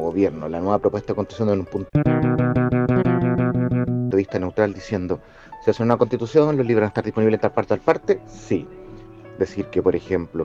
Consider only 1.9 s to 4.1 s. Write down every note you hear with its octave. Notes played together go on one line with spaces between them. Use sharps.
D3
B2 D#3
B2
B2
B2
B2
B2
F#3
B2 F3
B2
B2
B2
B2
B2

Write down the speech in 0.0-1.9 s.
gobierno, la nueva propuesta de constitución desde un punto